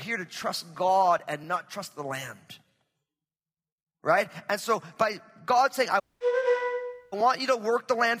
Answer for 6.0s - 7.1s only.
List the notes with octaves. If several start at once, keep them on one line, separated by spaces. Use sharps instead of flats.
B4
C5
B4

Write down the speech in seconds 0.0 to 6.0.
here to trust God and not trust the land. Right? And so by God saying, I